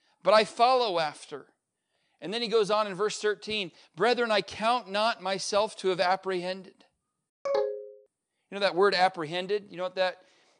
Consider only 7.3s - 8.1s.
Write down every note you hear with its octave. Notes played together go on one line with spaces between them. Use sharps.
C#5
G#4 C5